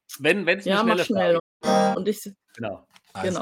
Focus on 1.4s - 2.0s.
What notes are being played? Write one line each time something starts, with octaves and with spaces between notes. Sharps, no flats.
D#3 G3 A#3 C4 D#4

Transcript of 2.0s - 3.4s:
und ich genau. Alles genau.